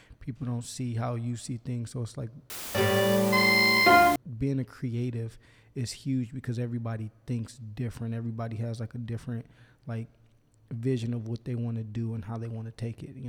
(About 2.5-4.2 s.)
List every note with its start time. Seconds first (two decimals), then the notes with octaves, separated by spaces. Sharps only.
2.75 A2 G3 D5
3.33 C6
3.86 D2 F4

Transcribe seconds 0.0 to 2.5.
People don't see how you see things. So it's like